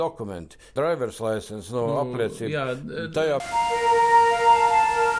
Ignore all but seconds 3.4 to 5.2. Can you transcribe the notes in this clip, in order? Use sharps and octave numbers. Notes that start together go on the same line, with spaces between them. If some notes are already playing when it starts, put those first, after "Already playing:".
Already playing: F5
A#5
A#4
A#4
A#5
F5
A5
A5
A#4